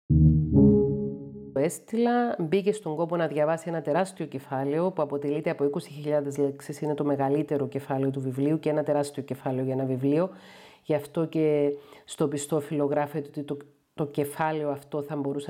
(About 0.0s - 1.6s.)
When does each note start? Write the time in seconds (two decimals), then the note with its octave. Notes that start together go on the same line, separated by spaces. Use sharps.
0.10 D#2
0.52 C#3 G#3 C#4 G#4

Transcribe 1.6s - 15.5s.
έστειλα, μπήκε στον κόπο να διαβάσει ένα τεράστιο κεφάλαιο που αποτελείται από 20.000 λέξεις, είναι το μεγαλύτερο κεφάλαιο του βιβλίου και ένα τεράστιο κεφάλαιο για ένα βιβλίο. Γι' αυτό και στο πιστόφυλλο γράφεται ότι το, το κεφάλαιο αυτό θα μπορούσε